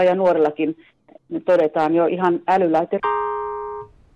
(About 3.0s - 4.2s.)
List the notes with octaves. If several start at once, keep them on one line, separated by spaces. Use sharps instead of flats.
G#4 A#5 C6 D6 G6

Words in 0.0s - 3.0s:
ja nuorillakin todetaan jo ihan älylaitteen